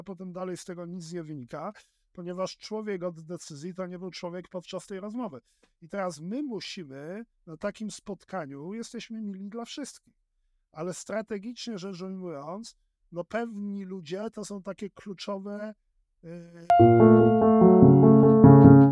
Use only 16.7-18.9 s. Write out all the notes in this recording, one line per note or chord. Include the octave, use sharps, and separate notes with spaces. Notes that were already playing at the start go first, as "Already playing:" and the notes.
Already playing: F5
A#2
A3
A3
A3
F#3
C#3
A3
A3
C#3
C#3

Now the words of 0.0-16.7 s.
a potem dalej z tego nic nie wynika, ponieważ człowiek od decyzji to nie był człowiek podczas tej rozmowy. I teraz my musimy na takim spotkaniu, jesteśmy mili dla wszystkich, ale strategicznie rzecz ujmując, no pewni ludzie to są takie kluczowe yy,